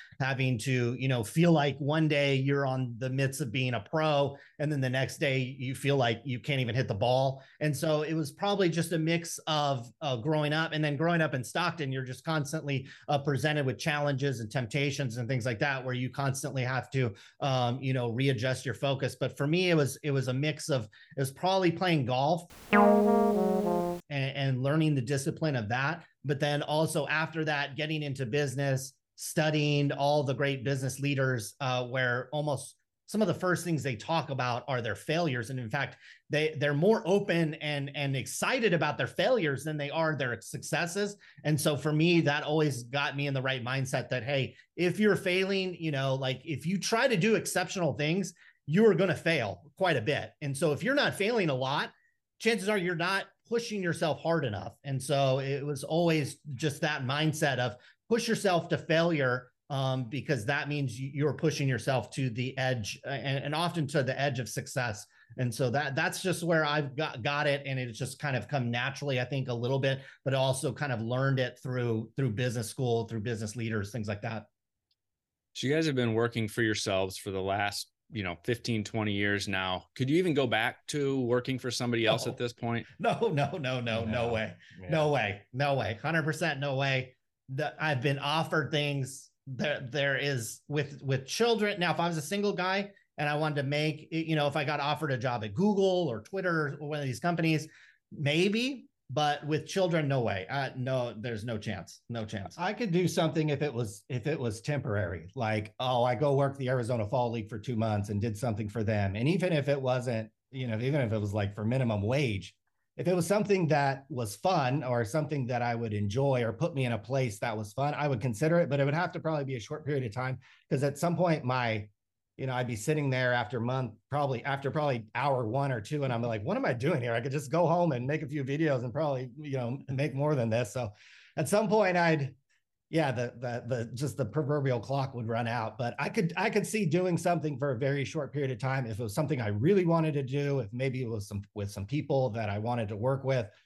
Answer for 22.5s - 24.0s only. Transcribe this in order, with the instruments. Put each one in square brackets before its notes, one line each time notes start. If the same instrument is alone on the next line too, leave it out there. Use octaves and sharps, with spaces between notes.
[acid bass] G#3 [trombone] A#3
[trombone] A#3
F#3
F3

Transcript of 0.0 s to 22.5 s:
having to, you know, feel like one day you're on the midst of being a pro and then the next day you feel like you can't even hit the ball. And so it was probably just a mix of uh, growing up and then growing up in Stockton, you're just constantly uh, presented with challenges and temptations and things like that, where you constantly have to, um, you know, readjust your focus. But for me, it was, it was a mix of, it was probably playing golf